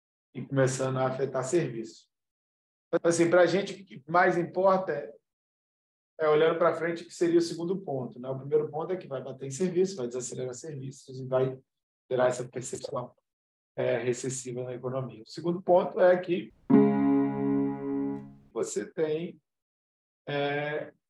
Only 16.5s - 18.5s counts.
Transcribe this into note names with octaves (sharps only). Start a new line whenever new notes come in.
C#3 G#3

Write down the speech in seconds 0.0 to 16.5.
e começando a afetar serviços. Então, assim, para a gente, o que mais importa é, é olhando para frente, que seria o segundo ponto. Né? O primeiro ponto é que vai bater em serviços, vai desacelerar serviços e vai gerar essa percepção é, recessiva na economia. O segundo ponto é que